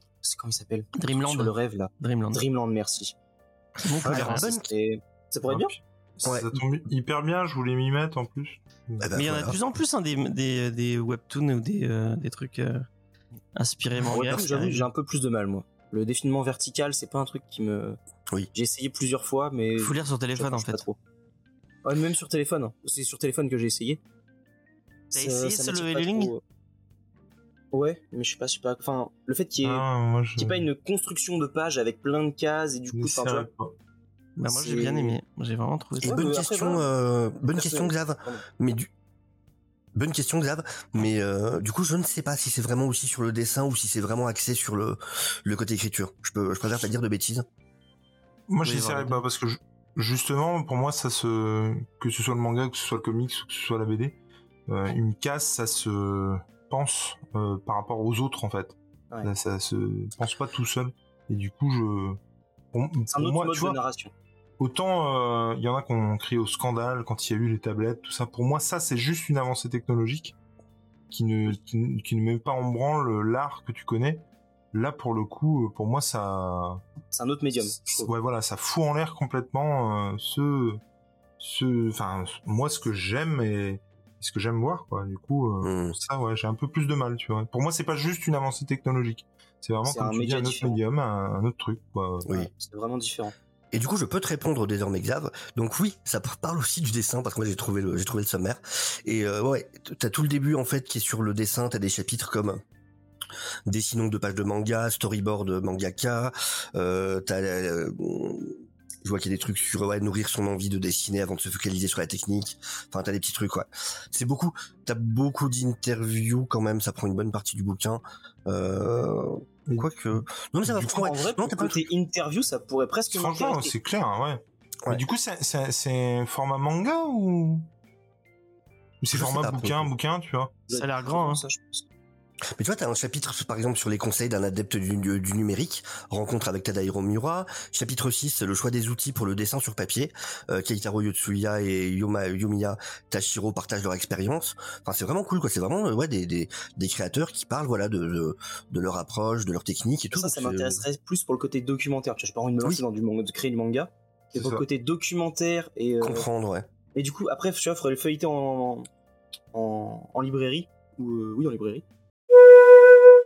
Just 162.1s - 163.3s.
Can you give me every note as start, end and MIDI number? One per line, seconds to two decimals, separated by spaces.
162.30 163.19 71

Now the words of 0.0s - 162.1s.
c'est comment il s'appelle? Dreamland. Sur le rêve là. Dreamland. Dreamland, merci. C'est bon, bonne- ça, ça pourrait bien? Ça, Ouais. ça tombe hyper bien, je voulais m'y mettre en plus. Eh ben, Mais il y en a de plus en plus hein, des, des, des webtoons ou des, euh, des trucs euh, inspirés manga. Ouais, j'ai un peu plus de mal moi. Le défilement vertical, c'est pas un truc qui me. Oui. J'ai essayé plusieurs fois, mais. Faut lire sur téléphone en j'accroche pas fait. trop. Ouais, même sur téléphone. hein. C'est sur téléphone que j'ai essayé. T'as Ça- essayé ça sur le trop. Ouais, mais je sais pas, je sais pas. Enfin, le fait qu'il y ait, Ah, je... qu'il y ait pas une construction de page avec plein de cases et du coup, enfin, vois. Bah, moi j'ai bien aimé. J'ai vraiment trouvé ça. Bonne question, euh, bonne question Xav. Mais du bonne question Xav. Mais euh, du coup, je ne sais pas si c'est vraiment aussi sur le dessin ou si c'est vraiment axé sur le le côté écriture. Je peux, je préfère pas dire de bêtises. Moi, Oui, j'essaierai pas parce que je- justement, pour moi, ça se que ce soit le manga, que ce soit le comics, ou que ce soit la BD, euh, une case, ça se pense euh, par rapport aux autres en fait. Ouais. Ça, ça se pense pas tout seul. Et du coup, je pour, C'est un pour autre moi, mode tu vois, de narration. autant il y en a qui ont crié au scandale quand il y a eu les tablettes, tout ça. Pour moi, ça c'est juste une avancée technologique qui ne qui, ne- qui ne met pas en branle l'art que tu connais. Là, pour le coup, euh, pour moi, ça C'est un autre médium. Ouais, voilà, ça fout en l'air complètement euh, ce, ce, enfin, moi, ce que j'aime et ce que j'aime voir, quoi. Du coup, euh, Hmm. ça, ouais, j'ai un peu plus de mal, tu vois. Pour moi, c'est pas juste une avancée technologique. C'est vraiment C'est comme un tu dis, un autre différent. médium, un, un autre truc, quoi. Oui. Ouais, C'est vraiment différent. Et du coup, je peux te répondre désormais, Xav. Donc oui, ça parle aussi du dessin parce que moi j'ai trouvé le, j'ai trouvé le sommaire. Et euh, ouais, t'as tout le début en fait qui est sur le dessin. T'as des chapitres comme dessinons de pages de manga, storyboard mangaka. Euh, t'as, euh, je vois qu'il y a des trucs sur ouais, nourrir son envie de dessiner avant de se focaliser sur la technique. Enfin, t'as des petits trucs, ouais. C'est beaucoup. T'as beaucoup d'interviews quand même. Ça prend une bonne partie du bouquin. Euh, Mais- Quoique, non mais ça va. Coup, ouais. En vrai, non, côté interview, ça pourrait presque Franchement, c'est clair, hein, ouais. Ouais. Mais du coup, c'est, c'est, c'est format manga ou? C'est format bouquin, bouquin, tu vois? Ça a l'air grand, hein. Ça, je pense. Mais tu vois, t'as un chapitre, par exemple, sur les conseils d'un adepte du, numérique, rencontre avec Tadahiro Miura. Chapitre 6, le choix des outils pour le dessin sur papier. Euh, Keitaro Yotsuya et Yoma, Yomiya Tashiro partagent leur expérience. Enfin, c'est vraiment cool, quoi. C'est vraiment, euh, ouais, des, des, des créateurs qui parlent, voilà, de, de, de leur approche, de leur technique et tout. Ça, ça m'intéresserait plus pour le côté documentaire. Tu vois, j'ai pas envie de me lancer Oui. dans du manga, de créer du manga. C'est Et pour le côté documentaire et euh, Comprendre, ouais. et du coup après, tu vois, faudrait le feuilleter en en, en librairie ou euh, oui en librairie